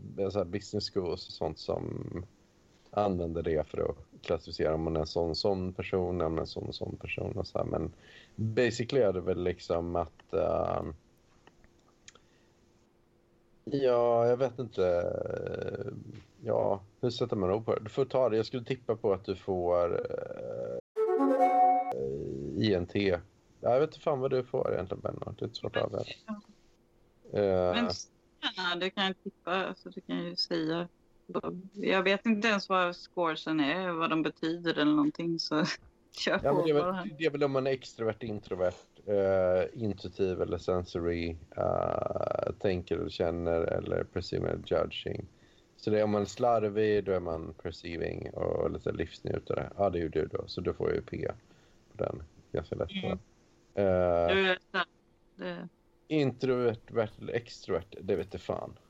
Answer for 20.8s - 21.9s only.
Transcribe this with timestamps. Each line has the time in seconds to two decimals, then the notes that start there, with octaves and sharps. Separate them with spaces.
20.97 A4
21.07 F#4
21.18 C#4
21.28 C5
21.39 F#5